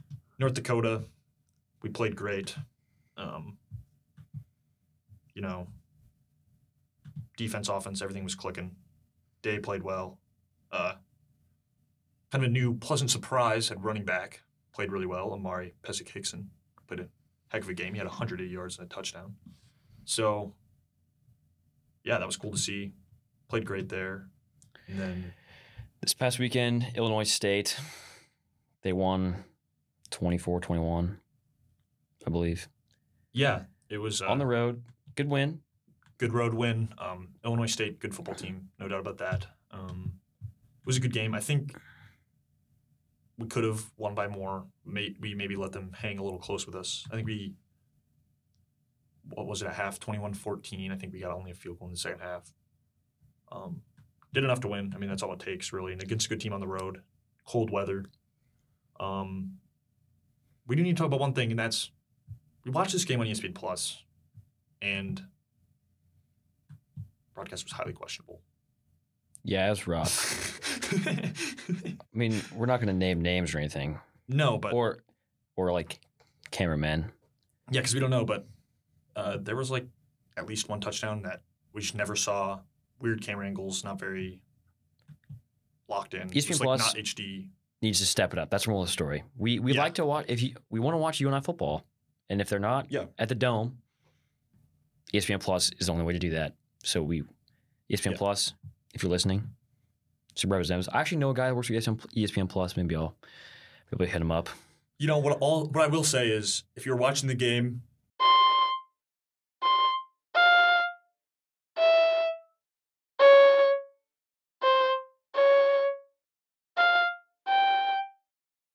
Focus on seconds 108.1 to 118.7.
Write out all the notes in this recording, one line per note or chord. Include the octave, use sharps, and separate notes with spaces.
C6
C6
F5
E5
C#5
C5
C#5
F5
G5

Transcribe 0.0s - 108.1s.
North Dakota, we played great. Um, you know, defense, offense, everything was clicking. Day played well. Uh, kind of a new pleasant surprise at running back. Played really well. Amari Pesek Hickson played a heck of a game. He had 180 yards and a touchdown. So, yeah, that was cool to see. Played great there. And then This past weekend, Illinois State, they won 24 21, I believe. Yeah, it was uh, On the road, good win. good road win. Um, Illinois State, good football team, no doubt about that. Um, it was a good game. I think we could have won by more. May, we maybe let them hang a little close with us. I think we, what was it, a half, 21 14. I think we got only a field goal in the second half. Um, did enough to win. I mean, that's all it takes, really. And against a good team on the road, cold weather. Um, we do need to talk about one thing, and that's we watched this game on ESPN Plus, and broadcast was highly questionable. Yeah, it was rough. I mean, we're not going to name names or anything, no, but or or like cameramen. yeah, because we don't know. But uh, there was like at least one touchdown that we just never saw. Weird camera angles, not very locked in. ESPN It's Plus- not HD. Needs to step it up. That's the moral of the story. We we Yeah. like to watch if you we want to watch UNI football, and if they're not Yeah. at the dome, ESPN Plus is the only way to do that. So we ESPN Yeah. Plus, if you're listening, some representatives. I actually know a guy that works for ESPN, ESPN Plus. Maybe I'll maybe hit him up. You know what? All what I will say is, if you're watching the game,